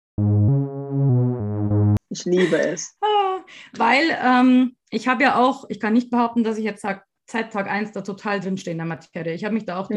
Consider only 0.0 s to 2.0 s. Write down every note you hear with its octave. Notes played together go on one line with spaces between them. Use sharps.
G#2
C#3
B2
G#2
G#2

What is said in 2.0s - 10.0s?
Ich liebe es. Ah, weil ähm, ich habe ja auch, ich kann nicht behaupten, dass ich jetzt sage, seit Tag 1 da total drinstehen in der Materie. Ich habe mich da auch ja.